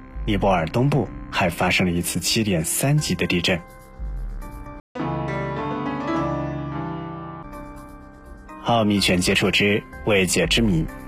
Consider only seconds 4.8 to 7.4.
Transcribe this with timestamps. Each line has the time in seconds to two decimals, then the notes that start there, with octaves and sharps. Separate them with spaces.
4.95 B3
4.99 C#2 C#3 E3 A3
5.28 G3
5.56 G2 D3 A3
5.71 B3
5.86 C#4
6.00 D4
6.07 E4
6.14 C#2 C#3 E3 D4
6.72 G2 E3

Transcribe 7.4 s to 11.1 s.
奥秘全接触之未解之谜，